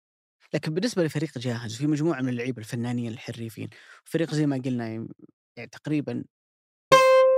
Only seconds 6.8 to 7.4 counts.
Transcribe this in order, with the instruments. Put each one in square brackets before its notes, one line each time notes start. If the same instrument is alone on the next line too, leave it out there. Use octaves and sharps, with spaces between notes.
[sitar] C5